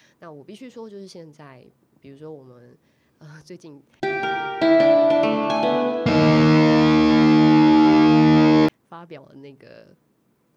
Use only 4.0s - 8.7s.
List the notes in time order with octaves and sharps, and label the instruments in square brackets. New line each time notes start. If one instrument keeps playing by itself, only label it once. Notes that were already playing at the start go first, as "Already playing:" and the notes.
[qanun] G4
A#4
E4
D4
D4
A3
G#5
B3
[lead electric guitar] A#3 D#4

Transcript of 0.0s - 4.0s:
那我必须说，就是现在，比如说我们呃最近